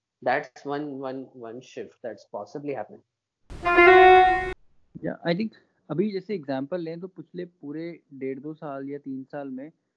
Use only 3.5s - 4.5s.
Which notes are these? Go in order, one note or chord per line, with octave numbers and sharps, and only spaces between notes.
F4
F4
F#4